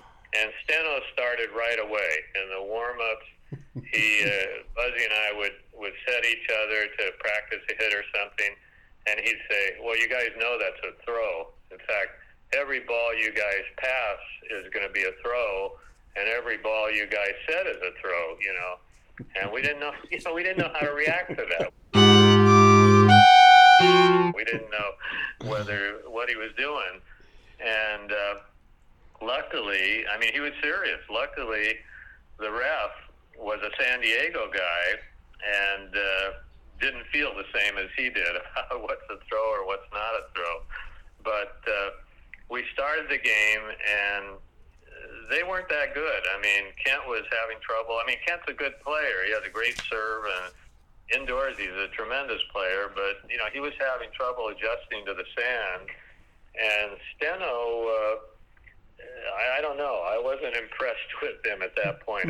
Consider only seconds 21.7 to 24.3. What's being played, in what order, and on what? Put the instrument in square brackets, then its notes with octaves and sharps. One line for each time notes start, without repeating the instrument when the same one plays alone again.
[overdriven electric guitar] G#2 [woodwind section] F4 G4 [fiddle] F#5
[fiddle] D6
[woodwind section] F#5 [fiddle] G5
[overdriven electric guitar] F3 [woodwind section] F#4